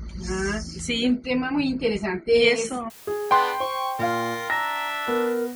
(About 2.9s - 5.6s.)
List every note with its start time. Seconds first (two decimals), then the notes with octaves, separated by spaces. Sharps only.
3.07 G#4
3.31 B3 D4 G5 C6
3.60 C5 C#6
3.99 A#2 F4 A#4 F5
4.50 D4 E5 A#5 A#6
5.08 B3 A#4